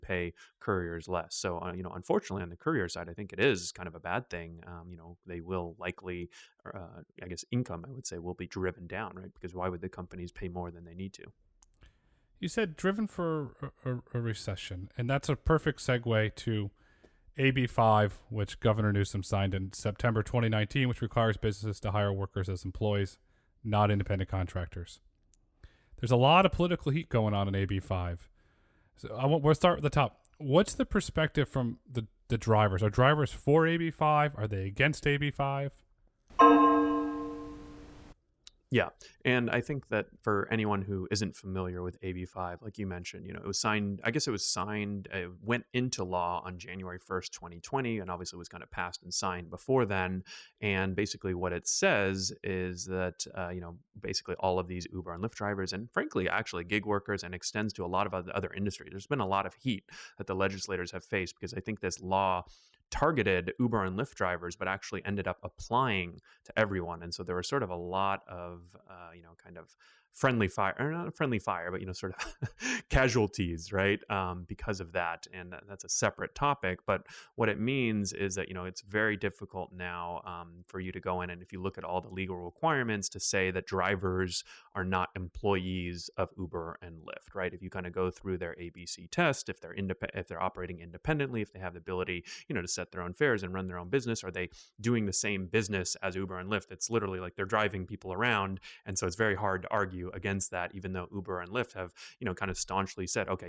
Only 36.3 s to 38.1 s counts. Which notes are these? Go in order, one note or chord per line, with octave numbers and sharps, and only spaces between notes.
D4 A#4 E5 A#5 C6